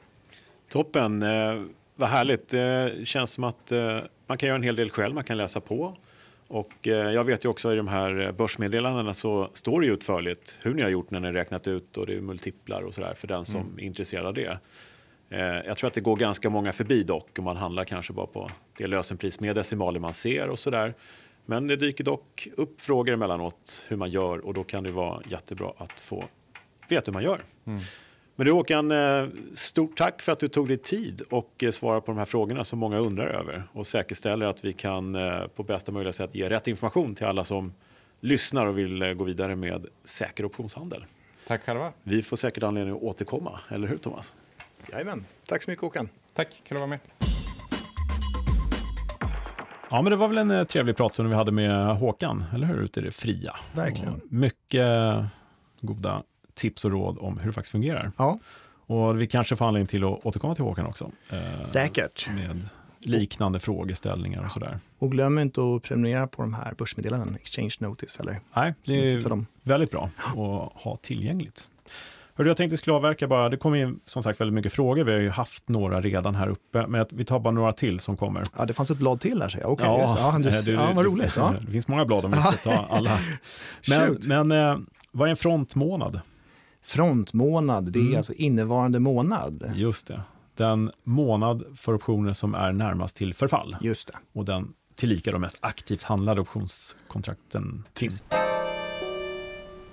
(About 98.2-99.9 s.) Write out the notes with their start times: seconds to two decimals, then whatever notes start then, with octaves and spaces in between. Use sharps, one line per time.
98.32 F3 G#3 D#4 A4 C5 D5
99.02 F#4